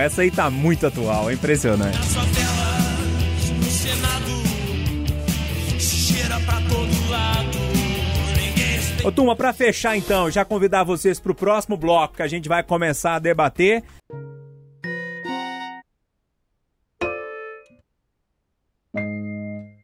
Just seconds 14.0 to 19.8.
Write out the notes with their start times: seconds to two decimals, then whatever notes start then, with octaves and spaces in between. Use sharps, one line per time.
14.10 C#3 A#4
14.84 F3 B4 A#6
15.25 C4 F4 F#5 A#5
17.02 F4 A4 C5 D5 D#7
18.94 G#2 D#5 C7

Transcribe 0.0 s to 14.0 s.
Essa aí tá muito atual, é impressionante. Nas favelas, no Senado, cheira pra todo lado. Ô turma, pra fechar então, já convidar vocês pro próximo bloco que a gente vai começar a debater.